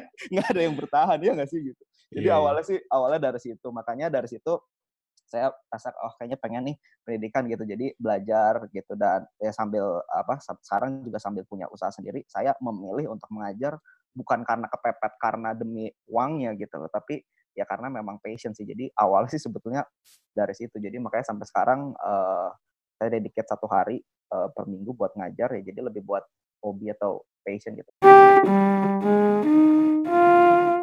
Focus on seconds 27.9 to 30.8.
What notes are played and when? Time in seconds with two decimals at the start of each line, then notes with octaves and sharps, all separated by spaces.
28.04 G4
28.47 G3
29.02 G#3
29.46 D#4
30.09 F4